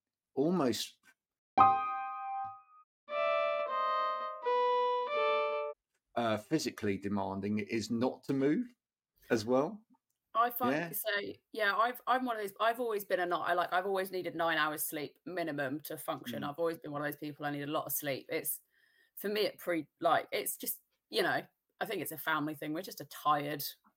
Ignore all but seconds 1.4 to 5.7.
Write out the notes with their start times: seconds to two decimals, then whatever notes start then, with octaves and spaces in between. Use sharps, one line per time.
1.58 G5 C6 D#6
3.09 D5 E5
3.68 C5 D#5
4.43 B4
5.09 A4 D5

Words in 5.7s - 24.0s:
uh, physically demanding it is not to move as well. I find Yeah. so yeah, I've I'm one of those I've always been a not I like I've always needed nine hours sleep minimum to function. Mm. I've always been one of those people I need a lot of sleep. It's for me it pre like it's just, you know, I think it's a family thing. We're just a tired,